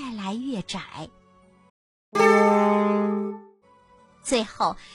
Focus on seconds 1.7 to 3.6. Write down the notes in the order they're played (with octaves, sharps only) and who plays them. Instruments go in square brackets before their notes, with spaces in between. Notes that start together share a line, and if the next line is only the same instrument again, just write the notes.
[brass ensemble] G#3 [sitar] G4 A4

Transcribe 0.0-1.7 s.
来越窄。